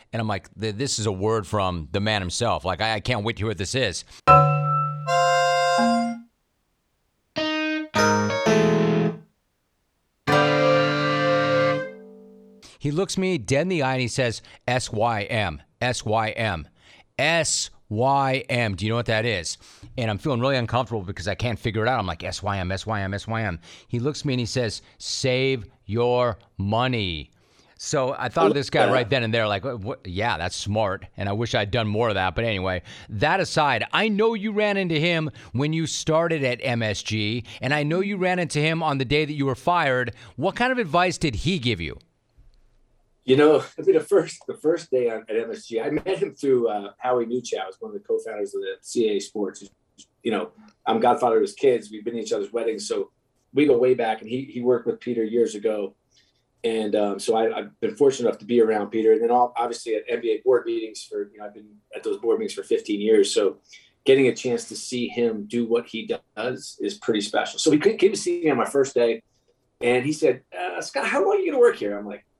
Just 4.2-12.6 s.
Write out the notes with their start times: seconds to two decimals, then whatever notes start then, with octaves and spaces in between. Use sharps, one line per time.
4.28 D3 C#5 F#5 E6
5.09 C5 F5
5.78 A#3
7.38 D#4
7.96 G#2 D#4 A#4
8.30 C#5
8.46 E3 G#3 A3
10.28 D3 G3 B3 C5 D5 F5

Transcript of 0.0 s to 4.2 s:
And I'm like, this is a word from the man himself. Like, I, I can't wait to hear what this is.